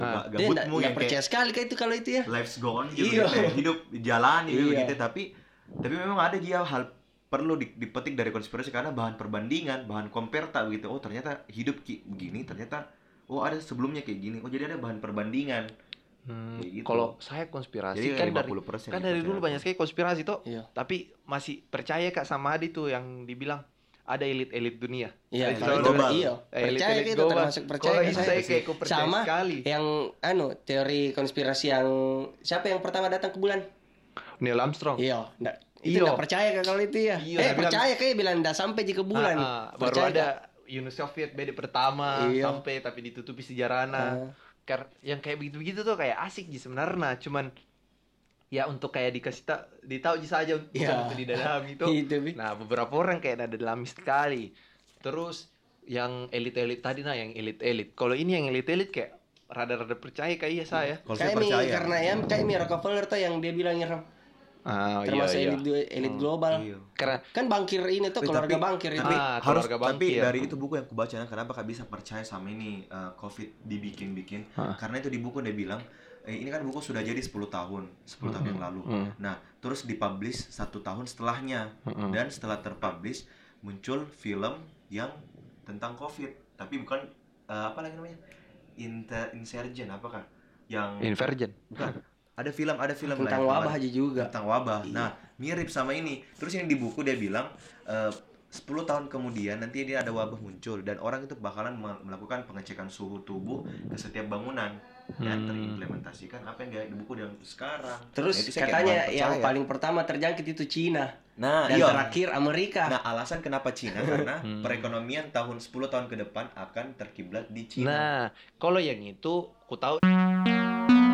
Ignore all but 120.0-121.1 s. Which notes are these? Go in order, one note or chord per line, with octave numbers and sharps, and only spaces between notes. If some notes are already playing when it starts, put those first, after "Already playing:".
F#3
A#3
B3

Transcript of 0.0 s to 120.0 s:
ga- Dia nggak gabutmu nggak yang percaya sekali kayak itu kalau itu ya. life's gone gitu, Iya. kayak hidup jalani gitu, Iya. gitu tapi tapi memang ada dia hal perlu di- dipetik dari konspirasi karena bahan perbandingan bahan komperta gitu oh ternyata hidup ki- begini ternyata oh ada sebelumnya kayak gini oh jadi ada bahan perbandingan Hmm, Kayak gitu. Kalau saya konspirasi Jadi kan dari 50% kan dari dulu dipercaya. banyak sekali konspirasi toh. Iya. Tapi masih percaya Kak sama Adi tuh yang dibilang ada elit-elit dunia. Iya, itu global. iya. Eh, Percaya elit-elit gitu global. termasuk percaya Kalau ke itu saya. saya kayak percaya Sama sekali. yang anu teori konspirasi yang siapa yang pertama datang ke bulan? Neil Armstrong. Iya, itu Iya. nggak percaya kan kalau itu ya? Iya, eh dia bilang- percaya kayak bilang nggak sampai di ke bulan. Ah, ah, baru Percaya ada nggak? Uni Soviet BD pertama Iya. sampai tapi ditutupi sejarahnya. Ah. Kar- yang kayak begitu-begitu tuh kayak asik sih sebenarnya, cuman ya untuk kayak dikasih tak ditahu aja saja untuk, Iya. untuk didalami itu. Itu. Nah, beberapa orang kayak ada dalami sekali. Terus yang elit-elit tadi nah yang elit-elit. Kalau ini yang elit-elit kayak rada-rada percaya kayak iya saya. Kayak mi percaya karena ya kayak mi Rockefeller tuh yang dia bilang ya Ah, termasuk elit elit global. iya. Karena Kan bangkir ini tuh keluarga tapi- bangkir itu. tapi Ah, harus keluarga tapi bangkir. dari itu buku yang aku baca kenapa kak bisa percaya sama ini uh, covid dibikin-bikin Hah. karena itu di buku dia bilang eh, ini kan buku sudah jadi 10 tahun 10 tahun yang lalu Hmm. nah terus dipublish satu tahun setelahnya Hmm. dan setelah terpublish muncul film yang tentang covid tapi bukan uh, apa lagi namanya Inter insurgent apakah yang Invergen. bukan ada film ada film lah Tentang yang wabah aja juga. tentang wabah. Iya. Nah, mirip sama ini. Terus yang di buku dia bilang eh, 10 tahun kemudian nanti dia ada wabah muncul dan orang itu bakalan me- melakukan pengecekan suhu tubuh ke setiap bangunan dan Hmm. terimplementasikan apa yang di buku yang sekarang. Terus Nah, itu katanya yang paling pertama terjangkit itu Cina nah, dan iya. terakhir Amerika. Nah, alasan kenapa Cina karena Hmm. perekonomian tahun 10 tahun ke depan akan terkiblat di Cina. Nah, kalau yang itu ku tahu